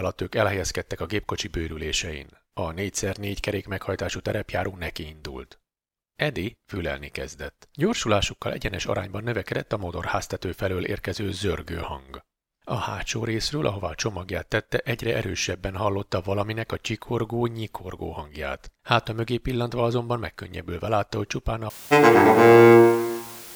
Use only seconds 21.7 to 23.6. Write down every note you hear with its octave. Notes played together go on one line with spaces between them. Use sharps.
D3
A#2
G2
A2
A#2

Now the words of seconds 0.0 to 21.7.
alatt ők elhelyezkedtek a gépkocsi bőrülésein. A négyszer négy kerék meghajtású terepjáró neki indult. Edi fülelni kezdett. Gyorsulásukkal egyenes arányban növekedett a modorháztető felől érkező zörgő hang. A hátsó részről, ahová a csomagját tette, egyre erősebben hallotta valaminek a csikorgó, nyikorgó hangját. Háta mögé pillantva azonban megkönnyebbülve látta, hogy csupán a